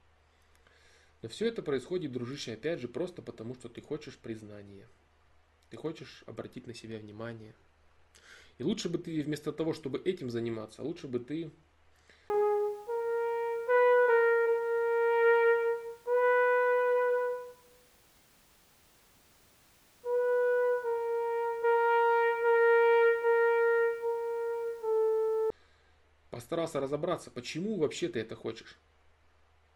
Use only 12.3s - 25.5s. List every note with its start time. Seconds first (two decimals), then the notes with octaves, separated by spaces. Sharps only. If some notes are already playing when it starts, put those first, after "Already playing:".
Already playing: G#4
12.89 A#4
13.68 B4
14.08 A#4
14.48 A#4
16.08 B4
20.06 B4
20.85 A#4
21.64 A#4
22.44 A#4
23.23 A#4
24.03 A#4
24.83 A4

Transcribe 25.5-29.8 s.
постарался разобраться, почему вообще ты это хочешь.